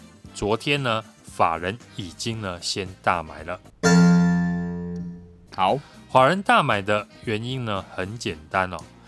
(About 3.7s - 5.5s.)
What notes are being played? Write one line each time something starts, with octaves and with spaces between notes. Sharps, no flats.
F2 F5 A5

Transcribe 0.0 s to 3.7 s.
昨天呢法人已经呢先大买了。